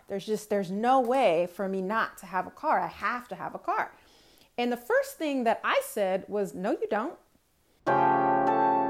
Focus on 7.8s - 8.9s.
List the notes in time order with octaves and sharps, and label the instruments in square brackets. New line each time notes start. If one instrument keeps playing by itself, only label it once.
[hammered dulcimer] C#3 F3 A3 C#4 G4 G5
A4 A5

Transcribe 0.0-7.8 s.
There's just, there's no way for me not to have a car. I have to have a car. And the first thing that I said was, no, you don't.